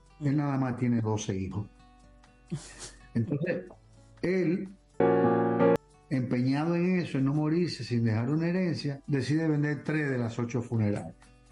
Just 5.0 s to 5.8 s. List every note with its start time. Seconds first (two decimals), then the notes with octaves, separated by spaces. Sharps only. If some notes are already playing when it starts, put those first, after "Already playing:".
Already playing: A#2 F3 A#3 C#4 F#4
5.24 A#2
5.59 F3 A#3 C#4